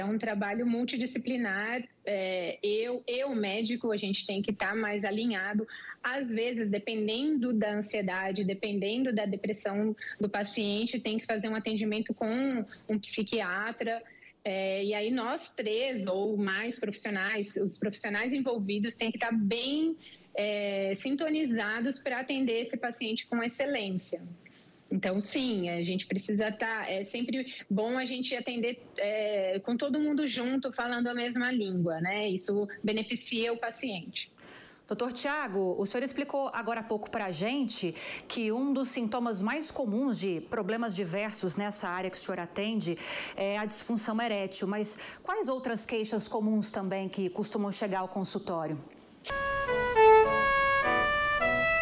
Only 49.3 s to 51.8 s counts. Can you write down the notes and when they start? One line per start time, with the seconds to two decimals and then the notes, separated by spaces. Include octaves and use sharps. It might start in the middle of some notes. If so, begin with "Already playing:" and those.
Already playing: C#5
49.66 D3 A3 B4
49.95 A4
50.24 D3 A3 C#5
50.82 A2 F#3 B3 D5
51.39 B2 F#3 B3 E5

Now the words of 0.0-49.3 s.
É um trabalho multidisciplinar. É, eu, eu, médico, a gente tem que estar tá mais alinhado. Às vezes, dependendo da ansiedade, dependendo da depressão do paciente, tem que fazer um atendimento com um psiquiatra. É, e aí nós três ou mais profissionais, os profissionais envolvidos têm que estar bem é, sintonizados para atender esse paciente com excelência. Então, sim, a gente precisa estar. Tá, é sempre bom a gente atender é, com todo mundo junto, falando a mesma língua, né? Isso beneficia o paciente. Doutor Tiago, o senhor explicou agora há pouco para a gente que um dos sintomas mais comuns de problemas diversos nessa área que o senhor atende é a disfunção erétil, mas quais outras queixas comuns também que costumam chegar ao consultório?